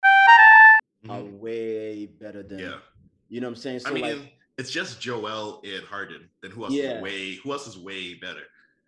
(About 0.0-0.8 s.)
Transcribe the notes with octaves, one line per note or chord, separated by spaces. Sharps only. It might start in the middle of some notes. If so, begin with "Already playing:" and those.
G5
A#5
A5